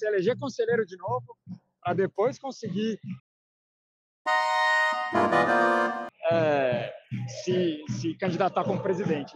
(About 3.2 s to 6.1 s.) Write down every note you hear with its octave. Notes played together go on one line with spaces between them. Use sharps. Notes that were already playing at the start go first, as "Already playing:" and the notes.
D#5 F#5 A#5 C6
G2 B2 G#3 A#3 E4 F4
E3 B3 F4 B4 D5 D#5
A#3 B3 F4 C5 D5